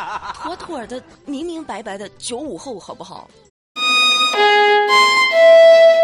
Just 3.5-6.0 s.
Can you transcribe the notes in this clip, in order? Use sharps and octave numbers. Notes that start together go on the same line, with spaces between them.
D#6
G#4
C6
E5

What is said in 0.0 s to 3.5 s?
妥妥的明明白白的九五后，好不好？